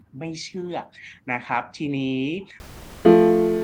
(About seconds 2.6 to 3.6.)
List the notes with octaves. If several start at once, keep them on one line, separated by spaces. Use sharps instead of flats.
F3 A3